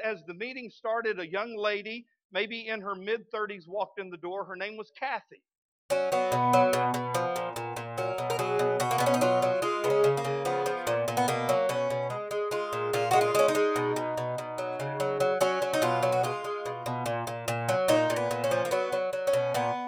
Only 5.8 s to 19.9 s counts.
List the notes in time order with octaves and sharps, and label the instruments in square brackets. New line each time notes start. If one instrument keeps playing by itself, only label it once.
[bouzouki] F#3 C#4
F#3 B3
B2
F#3
B2
B2
F3
A#2
A#2
A#2
F#3 A#4
B2
A#4
F#3 G#4
B2
B2 F#4
A#3
B2 B3
C#4
D#4
F#3 F4
F#3
G#3 F4
C#3 B3
C#4
C#3
A#3
C#3
F3 B3
F3
A#2
A#2
B3
B2 A#3
F#3
B2 C#4
B2
G#3
G#3
G#3 F4
A#2
A#2 F4
G#3 F#4
F4
G#3 C#4
D#4
G#3
B2
B2
B2
B2
F#3
C#3
F#3
F#3
F#3 C#4
F#3
D#4
B2 F4
F#3
F#4
G#3 F4
G#3
B2
B2
A#2
A#2
A#2
F#3
A#2 D#4
A#2
B3
A#2
C#4
F3
A#3
F#3 B3
F#3
F#3
C#4
B2
A#2 B3